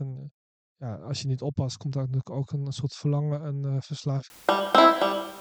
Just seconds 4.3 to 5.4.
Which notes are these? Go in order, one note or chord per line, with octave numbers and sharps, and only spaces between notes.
G3
C4 E4
G3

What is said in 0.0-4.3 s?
En ja, als je niet oppast, komt daar natuurlijk ook een soort verlangen en eh, verslaving